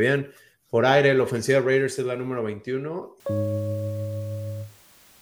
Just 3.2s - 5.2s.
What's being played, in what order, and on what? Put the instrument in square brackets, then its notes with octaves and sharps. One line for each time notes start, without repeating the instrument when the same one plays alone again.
[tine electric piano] G#2 C#5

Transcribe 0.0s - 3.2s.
bien. Por aire, la ofensiva de Raiders es la número 21